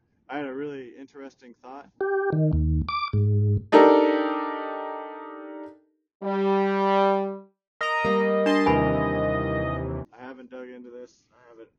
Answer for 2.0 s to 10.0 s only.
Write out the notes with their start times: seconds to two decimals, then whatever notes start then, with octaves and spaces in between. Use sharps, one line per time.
2.01 G4
2.33 D#3
2.53 D#2
2.89 D6
3.13 G#2
3.72 D4 D#4 G4 A4 A#4
6.23 G3
7.81 A#4 D#5 A#5
8.05 G3 A#3
8.46 D4 A5 C6
8.66 D#2 C3 E3 G#5 B5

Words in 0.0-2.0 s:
I had a really interesting thought.